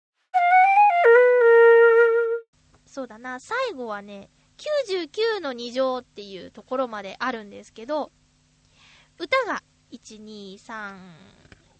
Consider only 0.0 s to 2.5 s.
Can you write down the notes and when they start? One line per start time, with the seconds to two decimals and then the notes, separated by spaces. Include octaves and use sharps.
0.34 F#5
0.38 F5
0.51 F#5
0.64 G5
0.76 G#5
0.89 F5
1.04 A#4
1.15 B4
1.41 A#4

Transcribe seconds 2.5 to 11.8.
そうだな、最後はね、99の2乗っていうところまであるんですけど、歌が1、2、3、